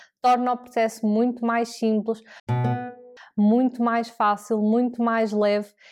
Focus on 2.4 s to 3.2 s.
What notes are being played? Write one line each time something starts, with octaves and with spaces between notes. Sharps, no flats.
B2
B3